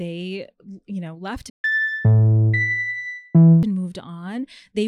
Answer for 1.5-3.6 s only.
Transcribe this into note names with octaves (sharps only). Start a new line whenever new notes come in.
A6
A2
B6
E3